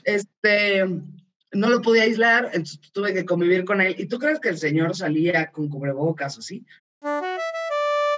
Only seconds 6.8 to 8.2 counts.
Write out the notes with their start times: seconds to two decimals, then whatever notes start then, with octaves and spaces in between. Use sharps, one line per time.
7.04 D4
7.21 F#4
7.37 E5
7.54 E5
7.70 D5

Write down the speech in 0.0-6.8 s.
este, no lo podía aislar, entonces tuve que convivir con él. ¿Y tú crees que el señor salía con cubrebocas o así?